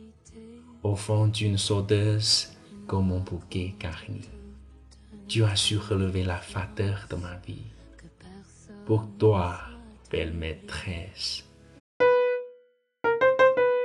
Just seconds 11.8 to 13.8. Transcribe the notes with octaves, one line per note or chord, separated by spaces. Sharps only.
B4
A#4
C5
C5
B4